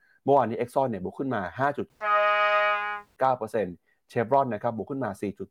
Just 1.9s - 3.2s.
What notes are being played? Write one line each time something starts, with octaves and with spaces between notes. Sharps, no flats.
G#3 D#5